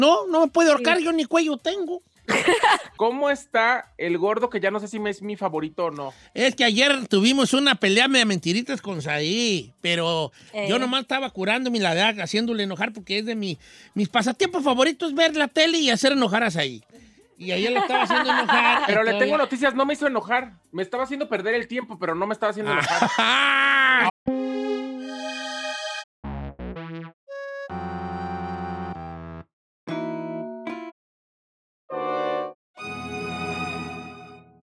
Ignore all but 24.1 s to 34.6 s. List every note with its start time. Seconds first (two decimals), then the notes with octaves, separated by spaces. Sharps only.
24.27 C4 G#4
24.95 D#5 G#5 G6
26.24 C#2
26.59 B1
26.76 E3
27.28 C#5
27.70 F2 F#3 G5
28.95 E2
29.89 E3 A#3 D#4 E4 F#4 E5
30.67 E4 F4
31.90 D#2 D4 F#4 B4 C5 D5
32.79 F2 B2 E3 G#3 F#5 D#6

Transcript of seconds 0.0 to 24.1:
No, no me puede ahorcar, yo ni cuello tengo. ¿Cómo está el gordo que ya no sé si es mi favorito o no? Es que ayer tuvimos una pelea de mentiritas con Saí, pero Eh. yo nomás estaba curando mi ladra, haciéndole enojar porque es de mi, mis pasatiempos favoritos ver la tele y hacer enojar a Saí. Y ayer le estaba haciendo enojar. Pero le todavía- tengo noticias, no me hizo enojar. Me estaba haciendo perder el tiempo, pero no me estaba haciendo enojar.